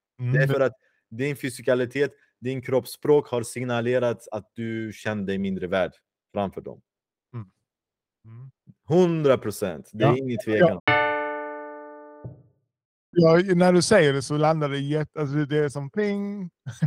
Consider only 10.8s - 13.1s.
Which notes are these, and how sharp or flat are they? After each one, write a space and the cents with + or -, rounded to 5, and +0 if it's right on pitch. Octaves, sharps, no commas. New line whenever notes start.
D4 +20 A4 +0 F#5 -30